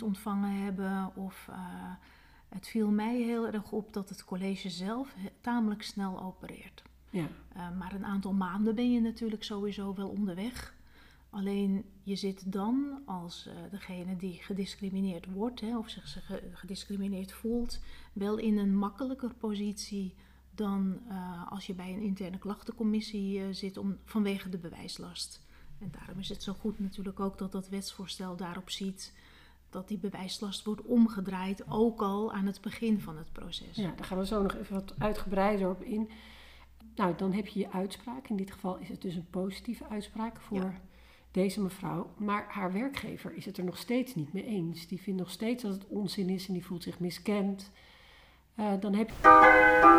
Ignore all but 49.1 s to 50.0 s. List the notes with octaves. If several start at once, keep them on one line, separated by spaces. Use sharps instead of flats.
D#4 G4 B4
B4 F#5 G#5 C6
E4 G4